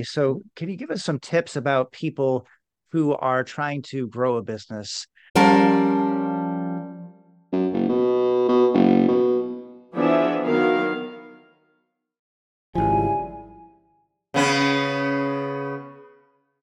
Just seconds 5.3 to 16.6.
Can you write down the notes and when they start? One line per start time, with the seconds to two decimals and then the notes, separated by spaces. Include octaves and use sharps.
5.35 F3 G3 C#4 A#4 F5 A5
7.53 F#2
7.73 F#1
7.89 B2
8.49 B2
8.74 F#1
9.08 B2
9.96 E3 F3 B3 D4 G#4 E5
10.45 D#3 F#3 B3 A#4 F5
12.75 G#1 C#3 F3 G3 E4 G#5
14.34 C#3 B3 C#4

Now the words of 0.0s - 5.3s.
So can you give us some tips about people who are trying to grow a business